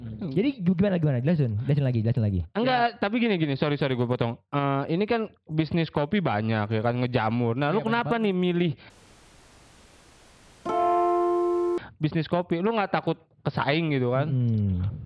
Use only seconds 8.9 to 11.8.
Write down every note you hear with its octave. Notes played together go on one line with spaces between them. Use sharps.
F4 A4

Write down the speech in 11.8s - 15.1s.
bisnis kopi? Lu nggak takut kesaing gitu kan? Hmm.